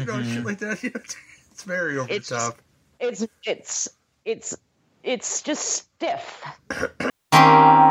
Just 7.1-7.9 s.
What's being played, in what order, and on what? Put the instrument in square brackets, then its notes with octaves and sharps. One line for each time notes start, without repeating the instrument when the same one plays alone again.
[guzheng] D#3 A#3 C4 C#4 G4 C6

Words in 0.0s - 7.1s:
You know, shit like that. it's very over it's the top. It's it's it's it's just stiff.